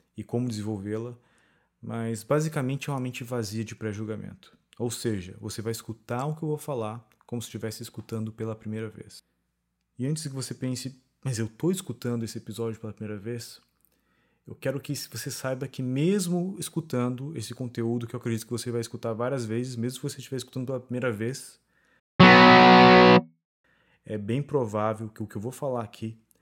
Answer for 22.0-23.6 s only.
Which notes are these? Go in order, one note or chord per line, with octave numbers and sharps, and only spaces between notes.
F#3 B3